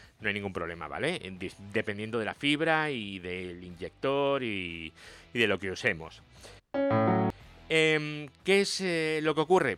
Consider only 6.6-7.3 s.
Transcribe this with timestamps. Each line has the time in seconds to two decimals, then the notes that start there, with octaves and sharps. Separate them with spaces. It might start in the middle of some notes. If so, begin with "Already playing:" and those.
6.74 C#4
6.90 A2
7.07 F#3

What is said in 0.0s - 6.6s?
No hay ningún problema, ¿vale? Dependiendo de la fibra y del inyector y, de lo que usemos.